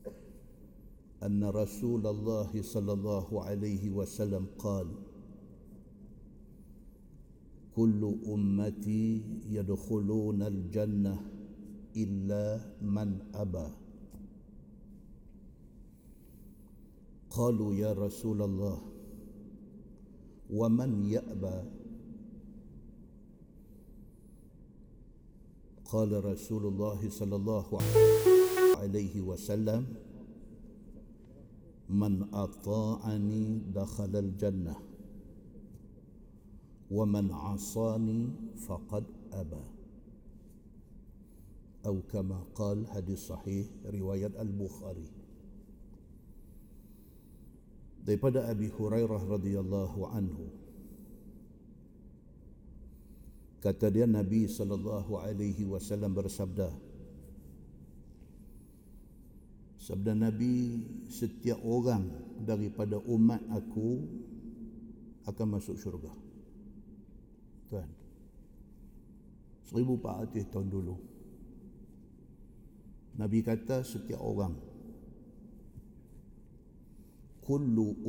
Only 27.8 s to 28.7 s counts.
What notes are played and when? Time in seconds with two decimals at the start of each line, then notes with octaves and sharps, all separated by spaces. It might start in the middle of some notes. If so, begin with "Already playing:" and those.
Already playing: A1 A2 E3
27.95 A4
28.26 F#4
28.57 F#4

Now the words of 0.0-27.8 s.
أن رسول الله صلى الله عليه وسلم قال كل أمتي يدخلون الجنة إلا من أبى. قالوا يا رسول الله ومن يأبى؟ قال رسول الله صلى الله